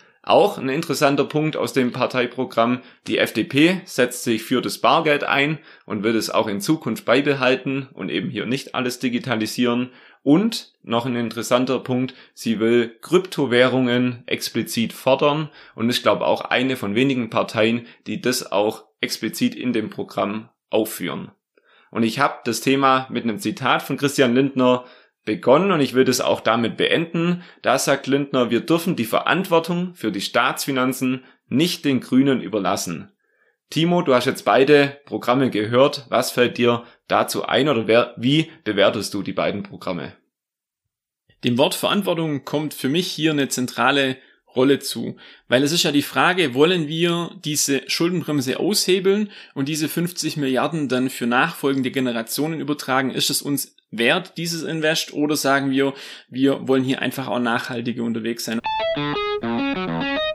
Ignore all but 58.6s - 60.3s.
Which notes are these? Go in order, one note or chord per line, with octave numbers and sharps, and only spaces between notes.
A5
E5
D3
G#4
A#2
C#4
F#3
E2
C#4
D#5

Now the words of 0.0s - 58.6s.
Auch ein interessanter Punkt aus dem Parteiprogramm. Die FDP setzt sich für das Bargeld ein und wird es auch in Zukunft beibehalten und eben hier nicht alles digitalisieren. Und noch ein interessanter Punkt, sie will Kryptowährungen explizit fordern und ich glaube auch eine von wenigen Parteien, die das auch explizit in dem Programm aufführen. Und ich habe das Thema mit einem Zitat von Christian Lindner begonnen und ich will das auch damit beenden. Da sagt Lindner, wir dürfen die Verantwortung für die Staatsfinanzen nicht den Grünen überlassen. Timo, du hast jetzt beide Programme gehört. Was fällt dir dazu ein oder wer, wie bewertest du die beiden Programme? Dem Wort Verantwortung kommt für mich hier eine zentrale Rolle zu. Weil es ist ja die Frage, wollen wir diese Schuldenbremse aushebeln und diese 50 Milliarden dann für nachfolgende Generationen übertragen? Ist es uns wert, dieses Invest, oder sagen wir, wir wollen hier einfach auch nachhaltiger unterwegs sein.